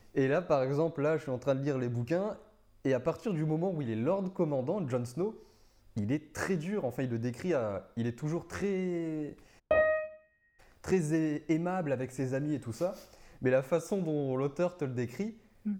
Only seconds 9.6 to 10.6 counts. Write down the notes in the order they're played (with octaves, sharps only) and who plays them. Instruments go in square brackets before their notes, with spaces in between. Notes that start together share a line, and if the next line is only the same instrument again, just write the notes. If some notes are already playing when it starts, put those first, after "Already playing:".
[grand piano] D#5